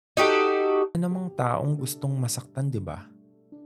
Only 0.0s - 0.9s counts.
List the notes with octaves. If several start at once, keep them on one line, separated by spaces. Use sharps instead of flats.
D#4 F#4 G4 A4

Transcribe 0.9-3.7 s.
namang taong gustong masaktan, di ba?